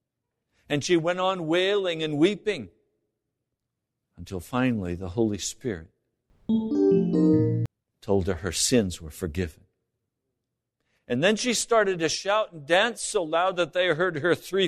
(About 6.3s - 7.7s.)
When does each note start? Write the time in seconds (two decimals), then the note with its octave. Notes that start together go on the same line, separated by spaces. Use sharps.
6.49 A3
6.71 D4 G4
6.91 F3
7.13 C4 D#4 A#4
7.33 A#2